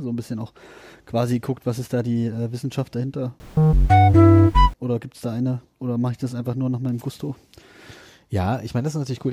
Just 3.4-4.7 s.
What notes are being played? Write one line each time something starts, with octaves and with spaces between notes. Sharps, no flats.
D#3
F#1
G2 F#5
G2 E4
F#1 B5